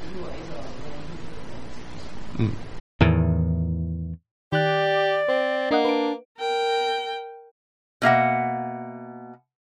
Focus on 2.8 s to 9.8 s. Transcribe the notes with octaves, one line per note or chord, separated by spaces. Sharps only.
E2 A2 D#3
D#3 G4 D5 F#6
C4 C5
A#3 D4 D#5 F#5
D4 B4 D7
A#4 G5
B2 A#3 E5 F#5